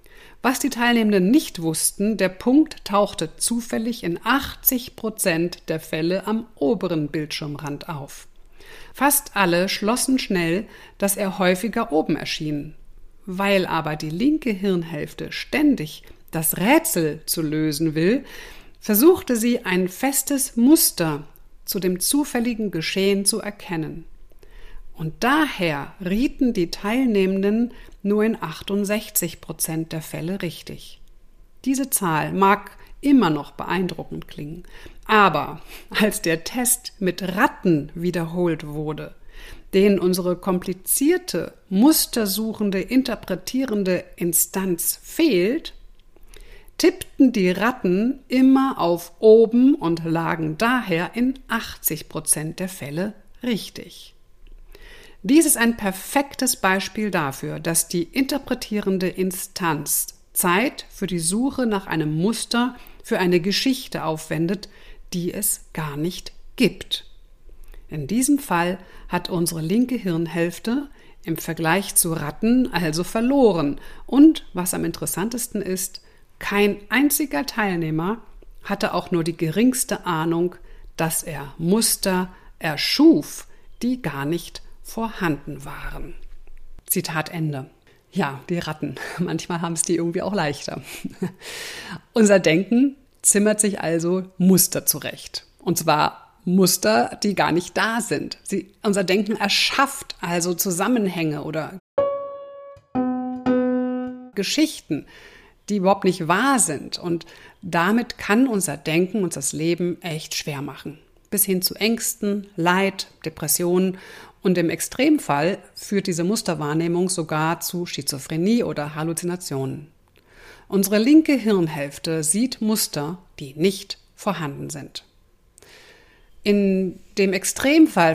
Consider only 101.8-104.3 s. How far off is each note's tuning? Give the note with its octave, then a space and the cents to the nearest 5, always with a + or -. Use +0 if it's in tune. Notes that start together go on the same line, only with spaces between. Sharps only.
C#5 +20
B3 +40
B3 +30